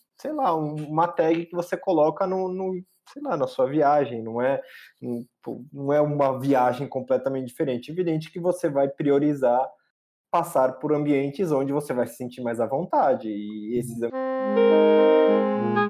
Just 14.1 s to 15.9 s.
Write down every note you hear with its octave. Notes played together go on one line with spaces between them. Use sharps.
C4
G#3
A#4
D#4
C4
G#3
A#2
G#4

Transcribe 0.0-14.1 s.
sei lá, uma tag que você coloca no, no sei lá, na sua viagem, não é, não é uma viagem completamente diferente. Evidente que você vai priorizar passar por ambientes onde você vai se sentir mais à vontade, e esses uhum.